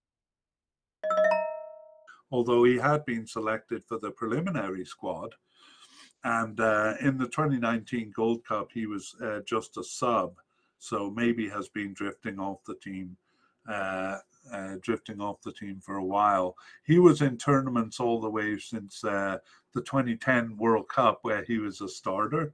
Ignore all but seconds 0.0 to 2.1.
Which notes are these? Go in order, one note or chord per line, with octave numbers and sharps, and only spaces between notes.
D#5
E6
D#5
E5
A#5